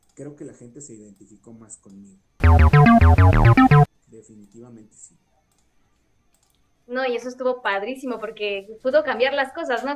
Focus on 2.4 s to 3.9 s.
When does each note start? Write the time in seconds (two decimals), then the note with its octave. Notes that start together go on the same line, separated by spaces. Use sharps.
2.44 E2
2.59 D#2
2.73 D3
2.86 A#3
3.01 E2
3.18 F#2
3.33 D#1
3.45 A#2
3.57 C4
3.71 D3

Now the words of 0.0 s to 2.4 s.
creo que la gente se identificó más conmigo.